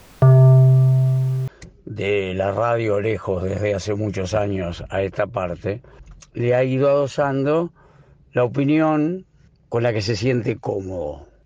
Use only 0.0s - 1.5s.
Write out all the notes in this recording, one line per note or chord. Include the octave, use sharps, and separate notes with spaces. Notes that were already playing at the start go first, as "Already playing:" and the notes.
C3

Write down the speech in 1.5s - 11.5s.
de la radio lejos desde hace muchos años a esta parte, le ha ido adosando la opinión con la que se siente cómodo.